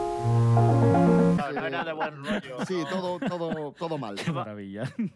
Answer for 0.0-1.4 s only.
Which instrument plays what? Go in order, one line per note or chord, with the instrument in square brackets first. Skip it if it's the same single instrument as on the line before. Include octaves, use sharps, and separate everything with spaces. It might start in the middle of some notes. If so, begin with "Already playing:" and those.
Already playing: [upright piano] F4 G#4
[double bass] A#2
[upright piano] F4 G#4
C#4 F4
A#3 C#4
[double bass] F3 [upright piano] C#4 F4
[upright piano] A#3 C#4
A#3 C#4